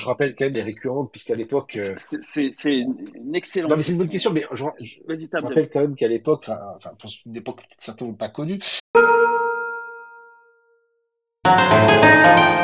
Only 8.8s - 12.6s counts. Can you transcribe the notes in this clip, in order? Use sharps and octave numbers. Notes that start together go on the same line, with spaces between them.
A#4 A#5 F6
F#3
C5
A2
G#4
D#4
F3
G5